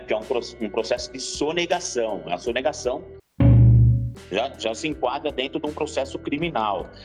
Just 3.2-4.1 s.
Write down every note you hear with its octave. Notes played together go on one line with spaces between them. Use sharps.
C2 A#2 C#4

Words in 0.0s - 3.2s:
Porque é um, um processo de sonegação. A sonegação